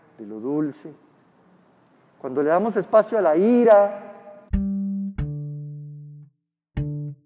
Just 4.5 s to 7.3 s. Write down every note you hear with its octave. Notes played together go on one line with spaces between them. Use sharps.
G3
D3
D3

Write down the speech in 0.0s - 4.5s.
de lo dulce, cuando le damos espacio a la ira,